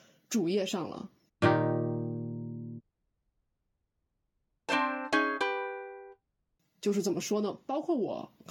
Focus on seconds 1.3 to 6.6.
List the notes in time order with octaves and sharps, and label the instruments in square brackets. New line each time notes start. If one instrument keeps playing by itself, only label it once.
[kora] A#2 D#3 D#4 G4
[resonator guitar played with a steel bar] C4 D4 F4 C5 A5
C#4 D#4 G#4
G4 B4